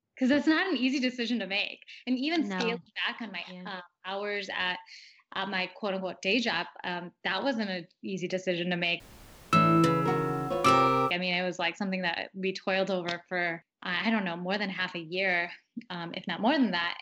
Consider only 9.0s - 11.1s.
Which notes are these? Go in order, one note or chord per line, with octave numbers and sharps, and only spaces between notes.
A2 E3 D4 E6
C#3 B4
D#3 F#4 A#4
F4 B4 C#5
C3 G4 A#4 D6 E6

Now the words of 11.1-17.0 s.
I mean, it was like something that we toiled over for, uh, I don't know, more than half a year, um, if not more than that.